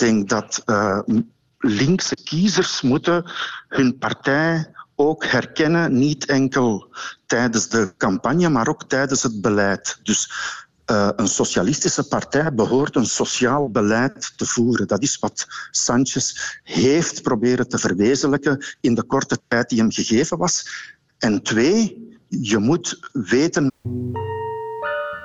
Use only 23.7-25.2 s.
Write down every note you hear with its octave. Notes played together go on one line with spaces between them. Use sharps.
G2 B2
A4 A#5
D5 D#6 F6 F#6 A6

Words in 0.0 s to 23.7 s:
denk dat uh, linkse kiezers moeten hun partij ook herkennen, niet enkel tijdens de campagne, maar ook tijdens het beleid. Dus uh, een socialistische partij behoort een sociaal beleid te voeren. Dat is wat Sanchez heeft proberen te verwezenlijken in de korte tijd die hem gegeven was. En twee, je moet weten